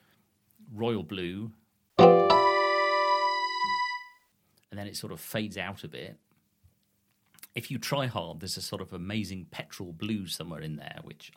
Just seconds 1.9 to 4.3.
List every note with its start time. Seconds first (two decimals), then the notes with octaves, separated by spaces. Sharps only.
1.99 F3 B3 C4 F4 G4 D5
2.30 E5 A5 B5